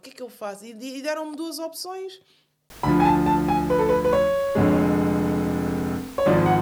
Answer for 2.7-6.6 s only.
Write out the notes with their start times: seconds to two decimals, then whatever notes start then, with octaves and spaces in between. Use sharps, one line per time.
2.83 D2 D3 F3 B5
3.00 G#5
3.05 A5
3.26 A5
3.48 G#5
3.70 B4
3.79 A4
3.89 B4
4.05 B4
4.13 C#5
4.55 F1 F2 D3 G#3
6.18 C#5
6.26 G#1 G#2 F3 D5
6.46 F#5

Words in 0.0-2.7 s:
O que é que eu faço? E, e deram-me duas opções.